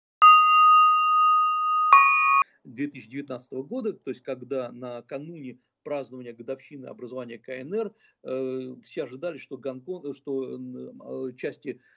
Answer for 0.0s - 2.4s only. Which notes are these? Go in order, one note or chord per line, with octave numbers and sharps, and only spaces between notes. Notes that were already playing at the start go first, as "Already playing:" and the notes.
D#6
C#6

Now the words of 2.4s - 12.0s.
2019 года, то есть когда накануне празднования годовщины образования КНР, э, все ожидали, что, Гонконг, что э, части